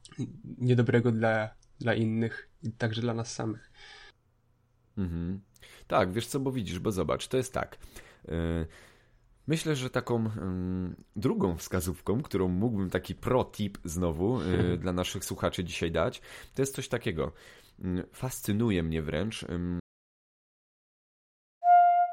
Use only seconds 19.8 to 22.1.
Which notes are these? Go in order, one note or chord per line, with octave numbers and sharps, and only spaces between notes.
F5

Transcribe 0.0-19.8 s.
niedobrego dla, dla innych i także dla nas samych. Mhm. Tak, wiesz co, bo widzisz, bo zobacz, to jest tak. Yy, myślę, że taką yy, drugą wskazówką, którą mógłbym taki pro tip znowu yy, dla naszych słuchaczy dzisiaj dać, to jest coś takiego. Mm, fascynuje mnie wręcz